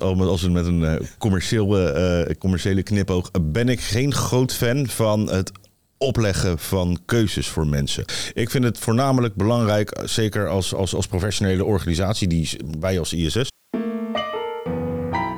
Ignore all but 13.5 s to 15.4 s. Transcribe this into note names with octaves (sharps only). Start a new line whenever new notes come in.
A3 A#3
D#5 D6 C7 F#7
A4 A#4
F#1 E2 B3
B1 E4 G5 A#5 B5 B6